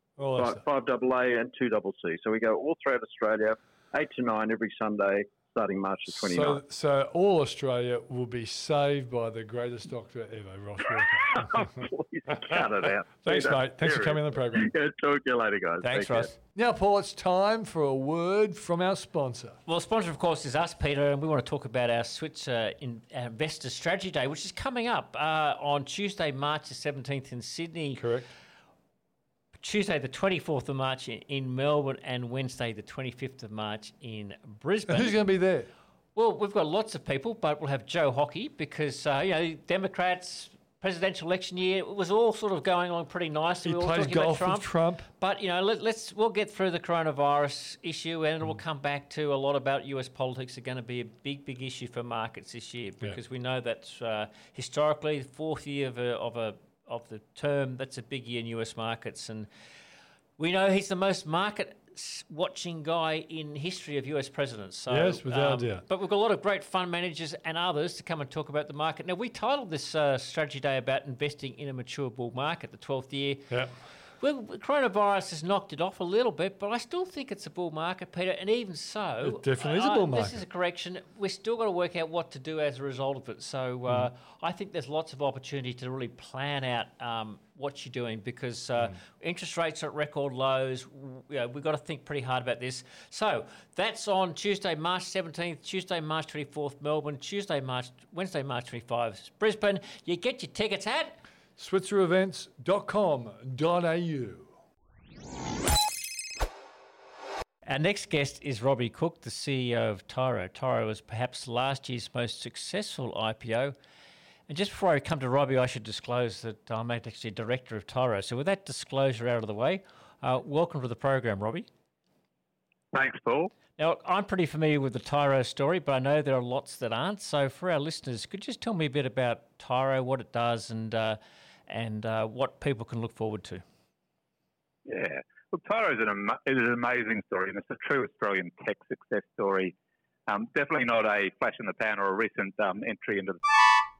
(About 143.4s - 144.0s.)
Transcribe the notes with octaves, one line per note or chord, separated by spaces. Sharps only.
A5 B5 C#6 D6